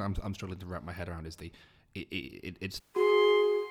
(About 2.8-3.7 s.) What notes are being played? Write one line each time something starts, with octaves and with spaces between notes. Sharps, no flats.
F#4 G#4 C6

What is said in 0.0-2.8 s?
that I'm, I'm struggling to wrap my head around is the it, it, it's